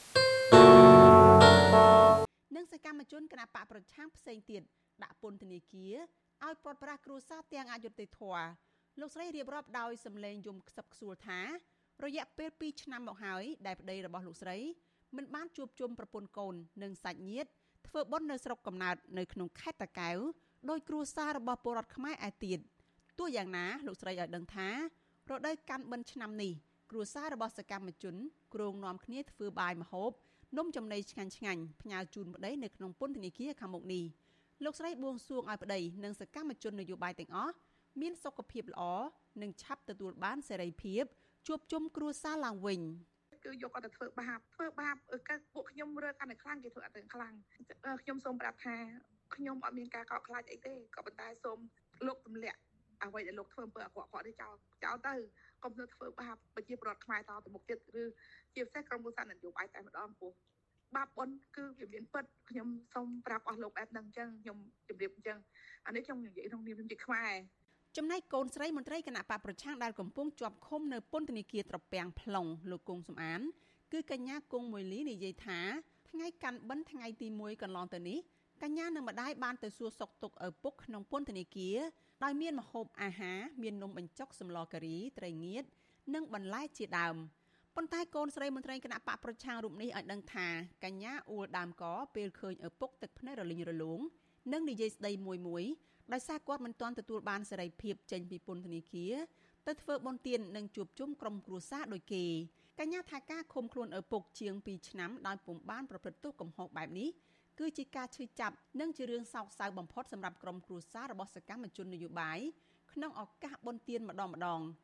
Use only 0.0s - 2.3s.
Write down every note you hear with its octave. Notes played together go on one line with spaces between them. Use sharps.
C5
F#1 A#2 F#3 A3 F#4 A5
D4 A#4
A3